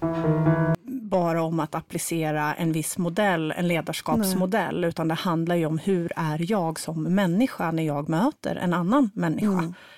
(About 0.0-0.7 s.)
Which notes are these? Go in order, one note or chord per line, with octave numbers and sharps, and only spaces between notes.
E3
D#3
E3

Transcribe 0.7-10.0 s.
bara om att applicera en viss modell, en ledarskapsmodell, utan det handlar ju om hur är jag som människa när jag möter en annan människa.